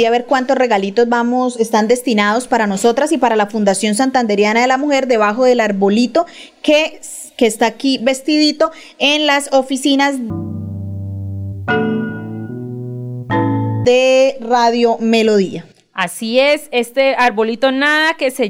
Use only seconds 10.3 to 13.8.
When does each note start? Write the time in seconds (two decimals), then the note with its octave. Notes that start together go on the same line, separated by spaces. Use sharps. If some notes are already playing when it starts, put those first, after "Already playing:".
Already playing: G2 E3 A3 E4
11.67 B2 E3 A3 D4 A4
12.09 A2
12.49 B2
13.30 A2 G3 C#4 E4 B4